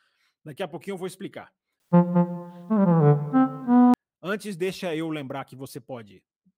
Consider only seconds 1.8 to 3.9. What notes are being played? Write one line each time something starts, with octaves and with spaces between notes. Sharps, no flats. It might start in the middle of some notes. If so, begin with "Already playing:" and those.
F3
F3
A3
G3
F3
E3
D3
C4
B3